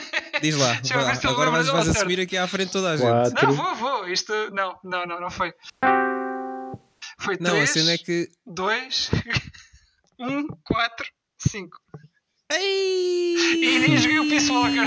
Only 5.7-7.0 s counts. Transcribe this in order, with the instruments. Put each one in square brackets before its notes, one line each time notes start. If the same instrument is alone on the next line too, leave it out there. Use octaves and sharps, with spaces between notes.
[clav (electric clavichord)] C4 F#4 G4